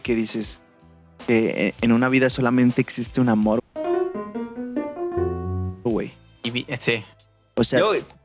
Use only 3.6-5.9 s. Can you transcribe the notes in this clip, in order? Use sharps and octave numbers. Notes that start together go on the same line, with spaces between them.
D#4
F4
F#4
G#3
A#3
B3
D4
F4
F4
F2 F#4
F#2